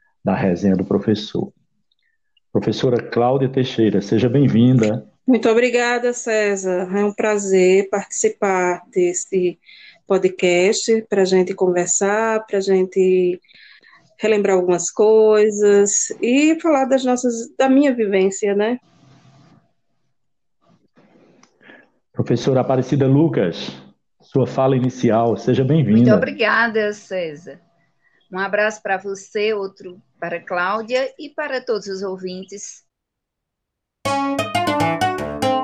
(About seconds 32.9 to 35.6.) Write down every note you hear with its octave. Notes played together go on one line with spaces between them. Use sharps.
C#4
D#5
F4
D4
E3
F#4
D2
C4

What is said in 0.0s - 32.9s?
da resenha do professor. Professora Cláudia Teixeira, seja bem-vinda. Muito obrigada, César. É um prazer participar desse podcast para a gente conversar, para a gente relembrar algumas coisas e falar das nossas, da minha vivência, né? Professora Aparecida Lucas, sua fala inicial, seja bem-vinda. Muito obrigada, César. Um abraço para você, outro para Cláudia e para todos os ouvintes